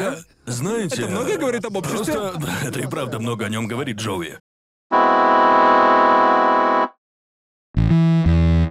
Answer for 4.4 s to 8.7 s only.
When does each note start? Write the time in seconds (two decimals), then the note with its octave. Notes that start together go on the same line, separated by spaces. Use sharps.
4.92 G#3 B3 C4 E4 F#4
7.77 A1
7.90 E3
8.26 E2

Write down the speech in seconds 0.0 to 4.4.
я... Знаете... Это многое говорит об обществе. Просто... Это и правда много о нем говорит Джоуи.